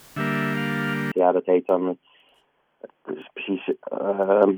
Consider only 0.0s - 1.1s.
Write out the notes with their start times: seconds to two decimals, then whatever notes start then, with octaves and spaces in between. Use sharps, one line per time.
0.16 D3 G3 A#3 E5
0.57 F5